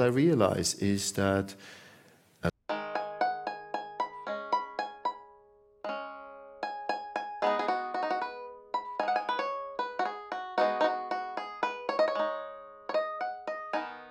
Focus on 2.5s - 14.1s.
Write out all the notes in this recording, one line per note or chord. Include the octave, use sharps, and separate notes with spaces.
D#3 G#3
G#5
F#5
G#5
G#5
B5
G#3 C#4
B5
G#5
B5
G#3 C#4
G#5
G#5
G#5
G#3 B3 D#4 G#4
G#4
F#4
F#4
D#4
F#4
B4
B5
G#3 D#4 F#5 G#5
G#5
B4
C#5
B4
F#4
G#4
F#4
G#3 B3 D#4 F#4
D#4
F#4
F#4
G#4
B4
C#5
D#5
C#5
G#3 D#4
C#5
D#5
F#5
D#5
D#3 B3 D#4 G#5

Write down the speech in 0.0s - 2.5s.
I realized is that a